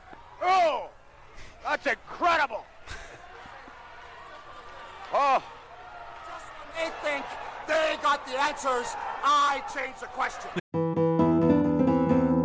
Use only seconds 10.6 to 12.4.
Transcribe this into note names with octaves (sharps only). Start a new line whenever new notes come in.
E3
E3
E2 E4
E2
D4
E2
C4
E3
E2 C4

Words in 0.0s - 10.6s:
Oh, that's incredible. Oh. Just when they think they got the answers, I change the questions.